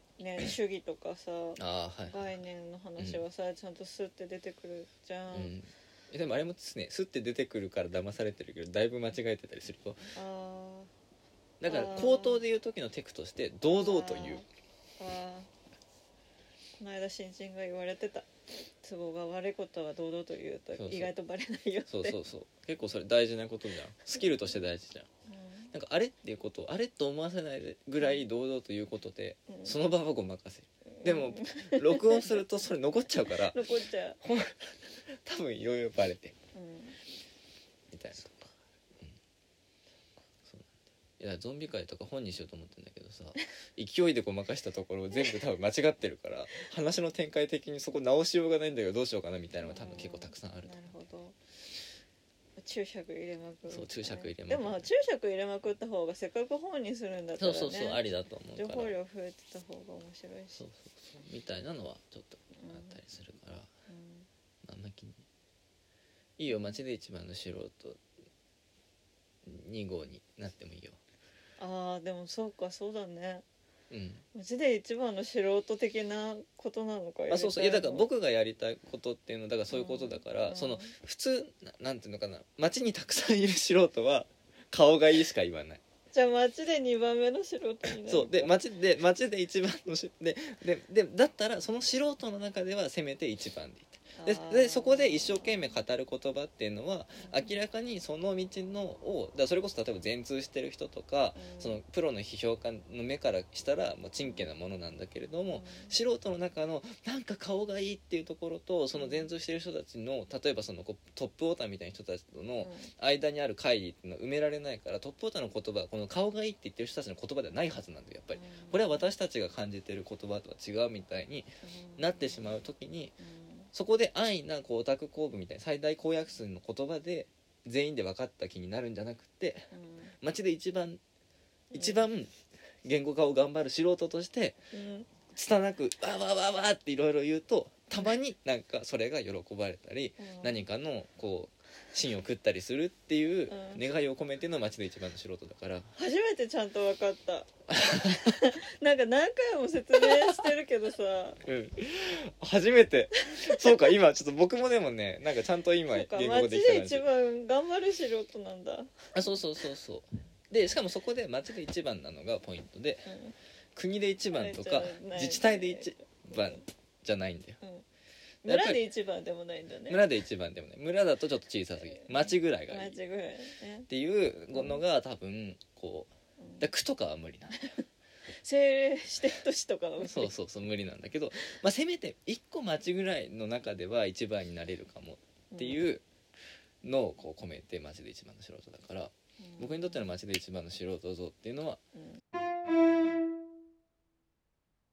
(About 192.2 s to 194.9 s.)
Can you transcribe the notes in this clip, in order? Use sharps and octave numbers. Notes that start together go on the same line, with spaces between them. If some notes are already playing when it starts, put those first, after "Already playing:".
F4
E4